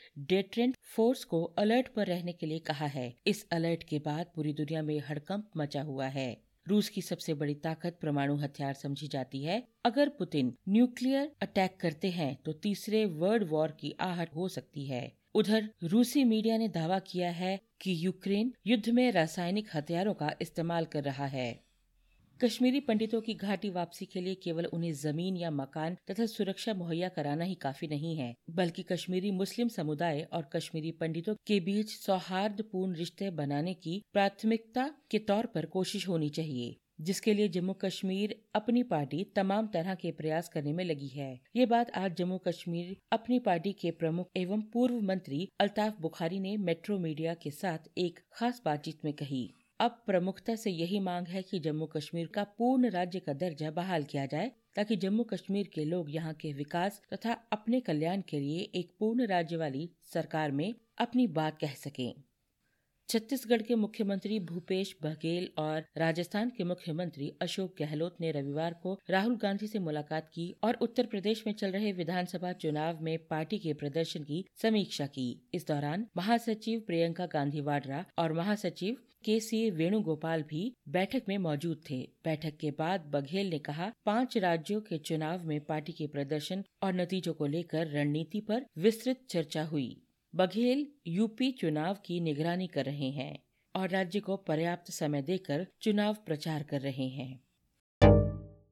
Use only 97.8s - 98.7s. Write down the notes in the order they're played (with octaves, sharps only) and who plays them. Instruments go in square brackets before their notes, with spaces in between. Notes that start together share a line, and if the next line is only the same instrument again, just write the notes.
[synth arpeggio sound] A1 G2 D#3 G#3 D5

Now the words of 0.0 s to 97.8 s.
डेट्रेंट फोर्स को अलर्ट पर रहने के लिए कहा है। इस अलर्ट के बाद पूरी दुनिया में हड़कंप मचा हुआ है। रूस की सबसे बड़ी ताकत परमाणु हथियार समझी जाती है। अगर पुतिन न्यूक्लियर अटैक करते हैं तो तीसरे वर्ल्ड वॉर की आहट हो सकती है। उधर रूसी मीडिया ने दावा किया है कि यूक्रेन युद्ध में रासायनिक हथियारों का इस्तेमाल कर रहा है। कश्मीरी पंडितों की घाटी वापसी के लिए केवल उन्हें ज़मीन या मकान तथा सुरक्षा मुहैया कराना ही काफ़ी नहीं है, बल्कि कश्मीरी मुस्लिम समुदाय और कश्मीरी पंडितों के बीच सौहार्दपूर्ण रिश्ते बनाने की प्राथमिकता के तौर पर कोशिश होनी चाहिए, जिसके लिए जम्मू कश्मीर अपनी पार्टी तमाम तरह के प्रयास करने में लगी है। ये बात आज जम्मू कश्मीर अपनी पार्टी के प्रमुख एवं पूर्व मंत्री अल्ताफ बुखारी ने मेट्रो मीडिया के साथ एक खास बातचीत में कही। अब प्रमुखता से यही मांग है कि जम्मू कश्मीर का पूर्ण राज्य का दर्जा बहाल किया जाए, ताकि जम्मू कश्मीर के लोग यहाँ के विकास तथा अपने कल्याण के लिए एक पूर्ण राज्य वाली सरकार में अपनी बात कह सकें। छत्तीसगढ़ के मुख्यमंत्री भूपेश बघेल और राजस्थान के मुख्यमंत्री अशोक गहलोत ने रविवार को राहुल गांधी से मुलाकात की और उत्तर प्रदेश में चल रहे विधानसभा चुनाव में पार्टी के प्रदर्शन की समीक्षा की। इस दौरान महासचिव प्रियंका गांधी वाड्रा और महासचिव के सी वेणुगोपाल भी बैठक में मौजूद थे। बैठक के बाद बघेल ने कहा, पाँच राज्यों के चुनाव में पार्टी के प्रदर्शन और नतीजों को लेकर रणनीति पर विस्तृत चर्चा हुई। बघेल यूपी चुनाव की निगरानी कर रहे हैं और राज्य को पर्याप्त समय देकर चुनाव प्रचार कर रहे हैं।